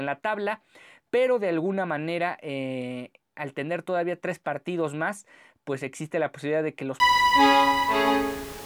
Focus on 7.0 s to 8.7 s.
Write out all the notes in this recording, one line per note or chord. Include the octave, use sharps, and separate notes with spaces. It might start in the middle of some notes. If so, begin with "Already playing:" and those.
Already playing: B5
C#4 G#4
A3 C#4 G#4